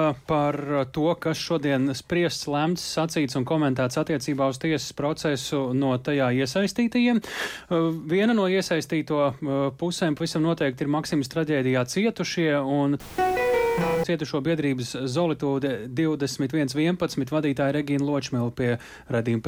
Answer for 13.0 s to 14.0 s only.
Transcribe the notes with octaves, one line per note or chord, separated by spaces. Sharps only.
F#4
B4
A#4
F3 B4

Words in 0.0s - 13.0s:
par to, kas šodien spriests, lemts, sacīts un komentēts attiecībā uz tiesas procesu no tajā iesaistītajiem. Viena no iesaistīto pusēm pavisam noteikti ir Maksimas traģēdijā cietušie un